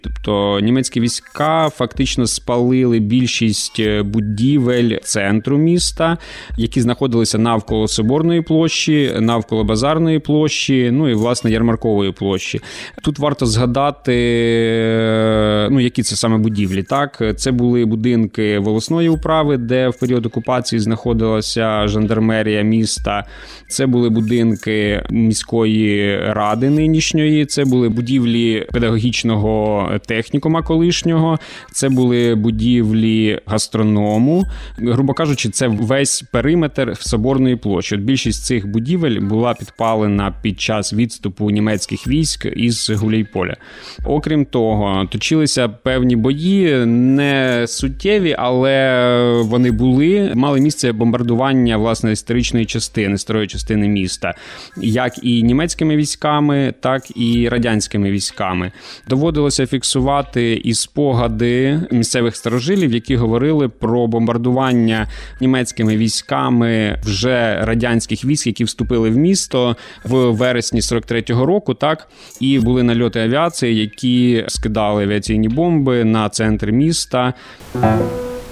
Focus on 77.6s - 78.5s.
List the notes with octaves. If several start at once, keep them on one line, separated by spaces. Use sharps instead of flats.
B2
A2
F3
B3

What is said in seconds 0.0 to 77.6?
Тобто німецькі війська фактично спалили більшість е, будівель центру міста, які знаходилися навколо Соборної площі, навколо базарної площі, ну і власне ярмаркової площі. Тут Тут варто згадати, е, ну які це саме будівлі. Так, це були будинки волосної управи, де в період окупації знаходилася жандармерія міста. Це були будинки міської ради нинішньої. Це були будівлі педагогічного технікума колишнього. Це були будівлі гастроному. Грубо кажучи, це весь периметр соборної площі. От Більшість цих будівель була підпалена під час відступу німецьких військ із Гуляйполя. Окрім того, точилися певні бої, не суттєві, але вони були. Мали місце бомбардування власне історичної частини, старої частини міста, як і німецькими військами, так і радянськими військами. Доводилося фіксувати і спогади місцевих старожилів, які говорили про бомбардування німецькими військами вже радянських військ, які вступили в місто в вересні 43-го року, так і були на нальоти авіації, які скидали авіаційні бомби на центр міста.